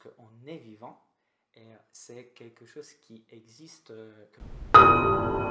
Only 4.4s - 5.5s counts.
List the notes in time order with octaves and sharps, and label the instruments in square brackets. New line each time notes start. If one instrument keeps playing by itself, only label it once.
[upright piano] D#6